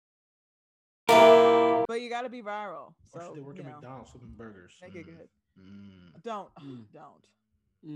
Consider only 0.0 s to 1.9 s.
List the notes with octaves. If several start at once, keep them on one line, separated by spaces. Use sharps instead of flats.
A#2 A#3 E4 G4 A#4 B4 E5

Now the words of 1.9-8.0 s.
But you got to be viral. Or So should they work you at know, McDonald's flipping burgers? make it Mm, good. mm. Don't, Mm. don't.